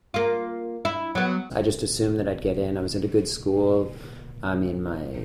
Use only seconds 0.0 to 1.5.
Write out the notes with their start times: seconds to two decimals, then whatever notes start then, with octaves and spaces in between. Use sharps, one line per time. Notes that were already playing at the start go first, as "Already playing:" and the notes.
0.14 A#3 F4
0.85 E4
1.15 F#3 B3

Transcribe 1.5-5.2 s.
I just assumed that I'd get in. I was at a good school. I mean, my